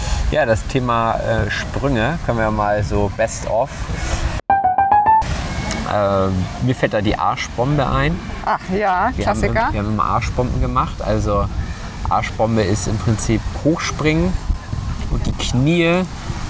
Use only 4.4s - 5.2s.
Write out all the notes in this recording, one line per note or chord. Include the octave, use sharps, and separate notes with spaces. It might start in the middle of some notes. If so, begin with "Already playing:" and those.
G5
F#5
G5
G#5
A5